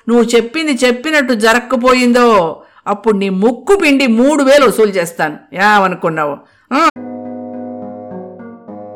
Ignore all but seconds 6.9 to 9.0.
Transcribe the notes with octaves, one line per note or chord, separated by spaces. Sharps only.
G#2 B3
B3
B3
G#3
F#3
A#3
G#2 G#3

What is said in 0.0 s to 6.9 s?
నువ్వు చెప్పింది చెప్పినట్టు జరక్కపోయిందో. అప్పుడు నీ ముక్కు పిండి మూడు వేలు వసూలు చేస్తాను. ఏమనుకున్నావు?